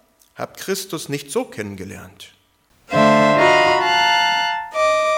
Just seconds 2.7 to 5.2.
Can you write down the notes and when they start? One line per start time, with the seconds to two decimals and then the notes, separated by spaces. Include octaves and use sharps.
2.91 D3 A3 C5 E5 F5
3.36 F4 F#4 D#5 F5 A#5 B5
3.82 F5 A5 A#5 F#6
4.73 D#5 D6